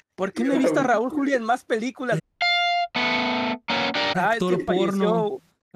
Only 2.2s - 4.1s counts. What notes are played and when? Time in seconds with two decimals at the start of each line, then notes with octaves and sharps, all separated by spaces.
2.42 F5
2.96 A3 B3
3.70 A#3 B3 C#4
3.95 D4 G4 A#4 D5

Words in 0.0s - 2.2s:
¿Por qué no he visto a Raúl Julia en más películas?